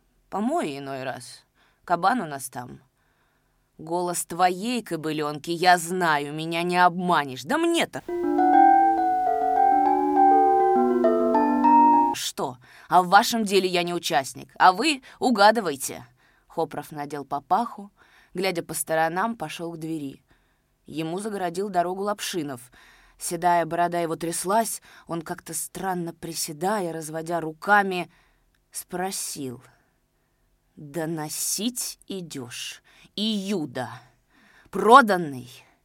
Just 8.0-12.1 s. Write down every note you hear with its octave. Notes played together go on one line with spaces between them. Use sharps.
F4
D4
E4 F#5
E4 G5
E4
A4
C#4 F#5
C#4
A4 F5
C#4 F#5
F#4 G5
D4
F#4 G#5
D4
F#4 G5
A4
F#4
F#4
B3
F4
A4 E5
B3
D4 A5
B3
D4 A#5
F4
C4 G#5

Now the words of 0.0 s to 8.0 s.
Помой иной раз. Кабан у нас там». Голос твоей кобыленки я знаю, меня не обманешь. Да мне-то